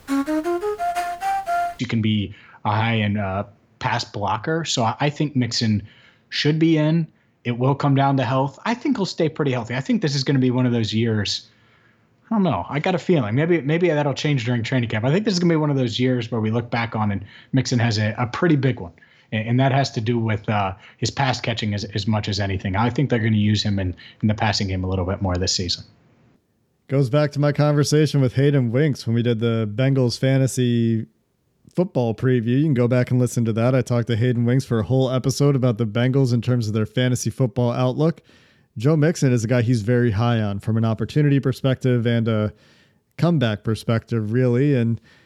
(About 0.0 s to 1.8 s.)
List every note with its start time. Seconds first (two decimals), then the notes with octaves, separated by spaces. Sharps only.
0.09 C#4
0.27 D#4
0.44 F4
0.61 G#4
0.79 F5
0.96 F5
1.21 G5
1.46 F5